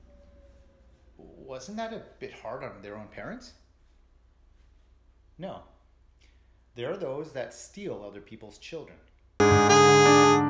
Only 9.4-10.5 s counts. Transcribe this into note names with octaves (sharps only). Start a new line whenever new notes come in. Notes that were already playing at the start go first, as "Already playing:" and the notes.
Already playing: G#2 G#3 D4 G#4
G#2
D3 G#4
D3
D4
D4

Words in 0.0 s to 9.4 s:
Wasn't that a bit hard on their own parents? No. There are those that steal other people's children,